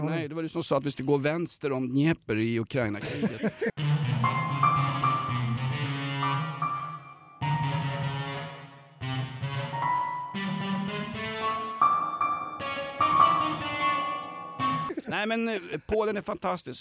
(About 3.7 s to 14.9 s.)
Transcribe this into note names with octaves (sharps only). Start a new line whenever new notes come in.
D#3
D3
B2
C3 C6
C#3
D6
C#3
C#3
C3 D6
B2
C3
D3
C#3
D6
D6
D3 A#5
C#3
C#3
C#3
C3
C#3
A#5
B5
G3
G3
G#3
A3
C#6
D6
D6
C#4
D#4 D6
C#6
E4 D6
D#4
D4
C#6
C4 C#6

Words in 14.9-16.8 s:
nej men eh, Polen är fantastiskt.